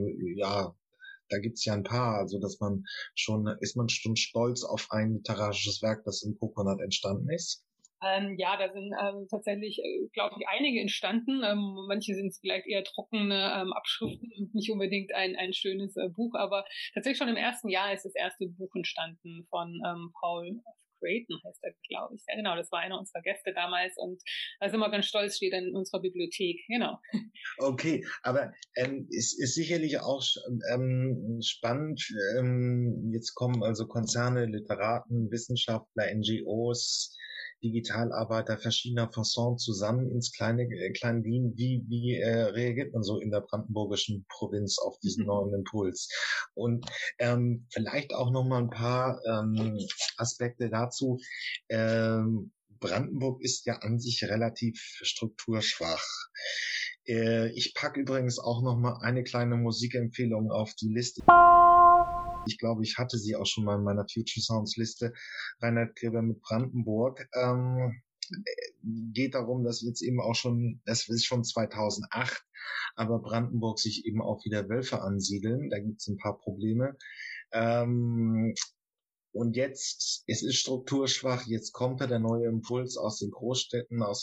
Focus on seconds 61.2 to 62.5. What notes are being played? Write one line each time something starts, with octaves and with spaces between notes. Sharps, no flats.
F4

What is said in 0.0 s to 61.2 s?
ja, da gibt's ja ein paar, also dass man schon, ist man schon stolz auf ein literarisches Werk, das im Coconut entstanden ist? Ähm, ja, da sind ähm, tatsächlich, äh, glaube ich, einige entstanden. Ähm, manche sind vielleicht eher trockene ähm, Abschriften und nicht unbedingt ein, ein schönes äh, Buch, aber tatsächlich schon im ersten Jahr ist das erste Buch entstanden von ähm, Paul Creighton heißt er, glaube ich. Ja, genau, das war einer unserer Gäste damals und da sind wir ganz stolz, steht in unserer Bibliothek, genau. Okay, aber ähm, ist, ist sicherlich auch ähm, spannend. Ähm, jetzt kommen also Konzerne, Literaten, Wissenschaftler, NGOs, Digitalarbeiter verschiedener Fasson zusammen ins kleine äh, kleine Wien. Wie, wie äh, reagiert man so in der brandenburgischen Provinz auf diesen mhm. neuen Impuls? Und ähm, vielleicht auch noch mal ein paar ähm, Aspekte dazu. Ähm, Brandenburg ist ja an sich relativ strukturschwach. Äh, ich packe übrigens auch noch mal eine kleine Musikempfehlung auf die Liste.